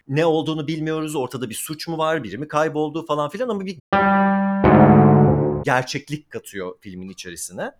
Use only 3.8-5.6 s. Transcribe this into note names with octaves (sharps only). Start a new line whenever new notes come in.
G3
D2 G#2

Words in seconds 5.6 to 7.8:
gerçeklik katıyor filmin içerisine.